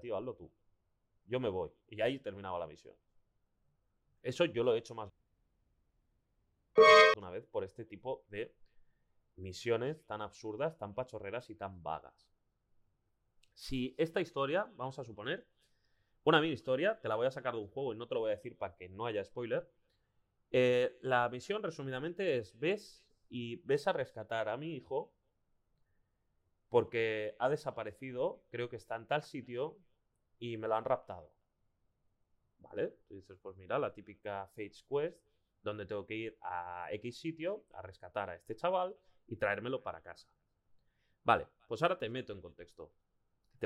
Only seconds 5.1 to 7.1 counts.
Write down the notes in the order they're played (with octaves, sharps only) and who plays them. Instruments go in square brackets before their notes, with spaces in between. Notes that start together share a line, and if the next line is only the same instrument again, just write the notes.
[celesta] A4 [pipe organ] C5 D#5 C#6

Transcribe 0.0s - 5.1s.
tío, hazlo tú, yo me voy, y ahí terminaba la misión. Eso yo lo he hecho más